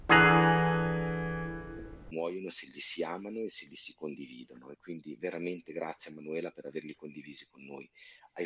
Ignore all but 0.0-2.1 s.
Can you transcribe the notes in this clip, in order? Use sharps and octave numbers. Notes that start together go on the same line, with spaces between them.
D3 E3 G#4 A#5 F#6